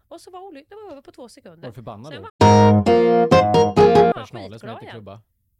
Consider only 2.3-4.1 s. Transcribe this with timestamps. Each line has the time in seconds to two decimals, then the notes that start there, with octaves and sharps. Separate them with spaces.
2.41 G#2 A#4
2.86 F3 A#3 F4
3.31 G#2 C5
3.54 A#4
3.76 F3 A#3 F4 G#4
3.95 G#4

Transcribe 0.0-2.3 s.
Och så var det var över på två sekunder. Var du förbannad då?